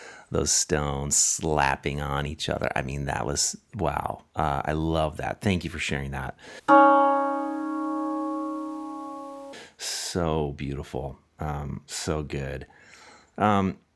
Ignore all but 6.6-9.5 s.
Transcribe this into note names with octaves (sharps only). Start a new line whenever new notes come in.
C#4 D#4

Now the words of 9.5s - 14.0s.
So beautiful. Um, so good. Um,